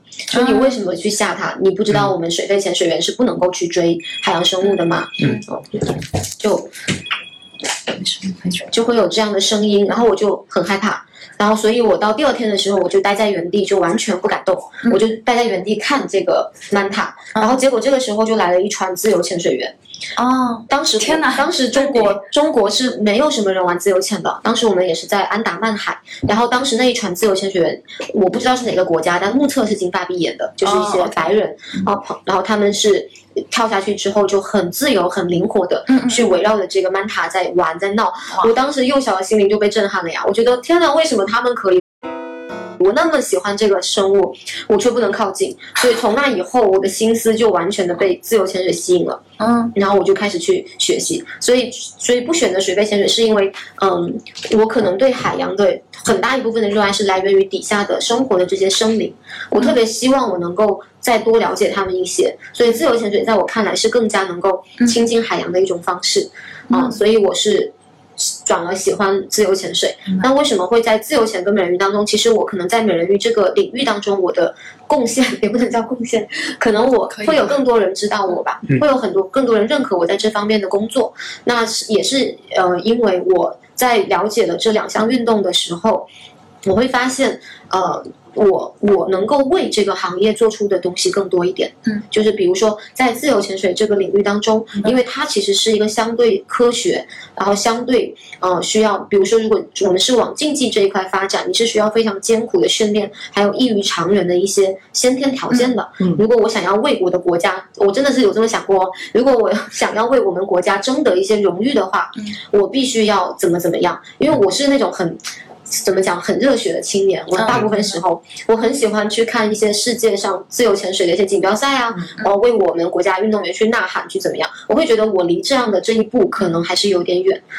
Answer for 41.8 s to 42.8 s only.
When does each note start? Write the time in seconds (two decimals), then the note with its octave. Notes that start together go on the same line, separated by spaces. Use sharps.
42.03 C4 E4 B4 A#5 D#6
42.49 A2 F#3 F4 D#5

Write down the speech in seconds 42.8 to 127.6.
我那么喜欢这个生物，我却不能靠近。所以从那以后，我的心思就完全的被自由潜水吸引了。嗯然后我就开始去学习，所以所以不选择水肺潜水，是因为嗯，我可能对海洋的很大一部分的热爱是来源于底下的生活的这些生灵，我特别希望我能够再多了解他们一些，所以自由潜水在我看来是更加能够亲近海洋的一种方式啊、所以我是。转而喜欢自由潜水，那为什么会在自由潜跟美人鱼当中？其实我可能在美人鱼这个领域当中，我的贡献 也不能叫贡献，可能我会有更多人知道我吧，会有很多更多人认可我在这方面的工作。那是也是呃，因为我在了解了这两项运动的时候，我会发现呃。我我能够为这个行业做出的东西更多一点，嗯，就是比如说在自由潜水这个领域当中，因为它其实是一个相对科学，然后相对呃需要，比如说如果我们是往竞技这一块发展，你是需要非常艰苦的训练，还有异于常人的一些先天条件的。嗯。如果我想要为我的国家，我真的是有这么想过哦，如果我想要为我们国家争得一些荣誉的话，我必须要怎么怎么样，因为我是那种很。怎么讲？很热血的青年。我大部分时候，我很喜欢去看一些世界上自由潜水的一些锦标赛啊，然后为我们国家运动员去呐喊，去怎么样？我会觉得我离这样的这一步可能还是有点远